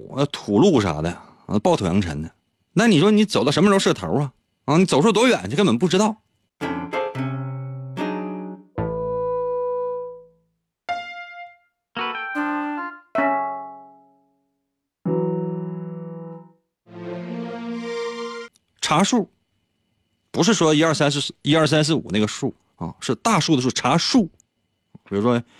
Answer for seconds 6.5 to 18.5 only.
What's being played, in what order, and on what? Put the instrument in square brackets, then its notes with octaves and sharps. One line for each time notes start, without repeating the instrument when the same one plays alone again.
[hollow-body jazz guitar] F2 D3 C#4 E4 G5
G#4 A4 C5 D5 F5
C3 C#4
F#3 D4 D#4 G#4
[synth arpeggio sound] A1 A2 [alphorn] B4
[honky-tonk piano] F5
[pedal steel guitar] A#3 F#4 B4 [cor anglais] A4
[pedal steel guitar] G5
[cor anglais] F3 [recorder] D4
[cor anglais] F4
[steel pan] C#4 E5
[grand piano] E3 F#3
[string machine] A2 F3
A#3
A#4 C6 D6 A#6
C6 F6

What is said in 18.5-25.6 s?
查树，不是说一二三四一二三四五那个树啊，是大树的树。查树，比如说